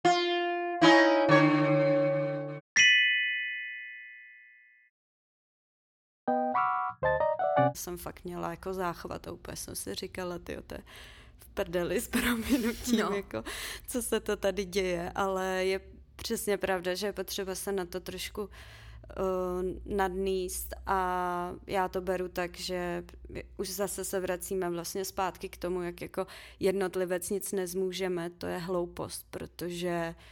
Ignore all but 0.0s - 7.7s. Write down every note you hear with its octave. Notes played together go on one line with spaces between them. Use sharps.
F4
C#4 D#4 E4
D3 C#5
A6 B6 C7 D#7 F#7
B3 D#5 G5
F#5 B5 C#6 D6 E6 F6
D2 C5 D#5 A5 A6
D5 D#5 A#5
D5 E5 F#5
C3 C#4 D5 F#5 G#5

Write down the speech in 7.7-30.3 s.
jsem fakt měla jako záchvat a úplně jsem si říkala, ty to je v prdeli s proměnutím, no. jako, co se to tady děje, ale je přesně pravda, že je potřeba se na to trošku uh, uh, nadníst a já to beru tak, že už zase se vracíme vlastně zpátky k tomu, jak jako jednotlivec nic nezmůžeme, to je hloupost, protože,